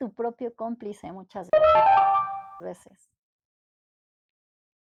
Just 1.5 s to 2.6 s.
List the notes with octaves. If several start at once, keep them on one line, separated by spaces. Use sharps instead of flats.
D#5
E6
A5
G5
D6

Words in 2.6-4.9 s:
veces.